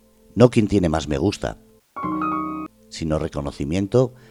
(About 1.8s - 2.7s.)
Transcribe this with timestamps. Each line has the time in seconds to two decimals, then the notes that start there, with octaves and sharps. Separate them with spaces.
1.96 C#6
2.03 D#2 D#3 F#3 C6
2.12 C#6
2.21 D#6
2.32 C#6